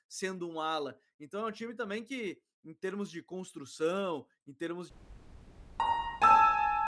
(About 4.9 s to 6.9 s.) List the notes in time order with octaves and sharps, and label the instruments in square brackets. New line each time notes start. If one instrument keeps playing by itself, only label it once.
[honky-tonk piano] A#5
G#5 A5 E6